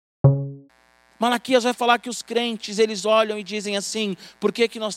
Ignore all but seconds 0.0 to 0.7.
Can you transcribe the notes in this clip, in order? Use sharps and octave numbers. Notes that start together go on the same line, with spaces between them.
C#3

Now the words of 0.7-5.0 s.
Malaquias vai falar que os crentes, eles olham e dizem assim: por que, que nós